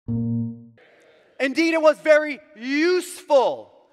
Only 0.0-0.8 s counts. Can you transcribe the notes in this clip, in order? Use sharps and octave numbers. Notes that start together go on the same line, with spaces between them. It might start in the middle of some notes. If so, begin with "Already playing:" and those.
A#2